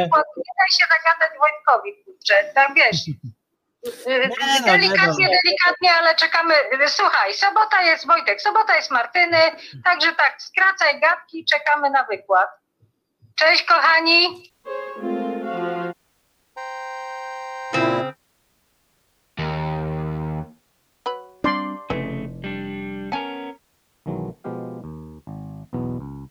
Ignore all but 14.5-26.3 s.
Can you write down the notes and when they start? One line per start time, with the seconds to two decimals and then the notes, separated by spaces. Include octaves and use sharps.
14.65 G#4 C5 C#5
14.98 G#3 A3 C4 F4 A#4
15.44 F3 F#4 F5
16.57 C5 G5 A#5
17.73 A#2 C#3 C4 E4
19.39 D#2
21.06 F#3 B4 B5
21.44 G3 C4 D4 D5 C6
21.90 F1 C#3 E3 A3
22.44 G3 D4
23.12 B3 C#4 A#4 G#5 A5
24.06 B1 D#3 E3 F#3 G#3 A3
24.44 B2 F3 G#3 B3 G4 F5
24.84 D#2
25.27 G#1
25.73 B1 E2 B2 B3
26.00 C#2